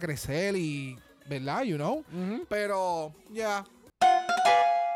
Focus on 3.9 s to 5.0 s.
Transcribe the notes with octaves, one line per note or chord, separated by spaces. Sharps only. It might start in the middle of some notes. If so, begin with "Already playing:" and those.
F4 F#5
F5
F#5
B4 D5 F5 G#5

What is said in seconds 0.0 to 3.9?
crecer y, ¿verdad? You know? Pero, ya.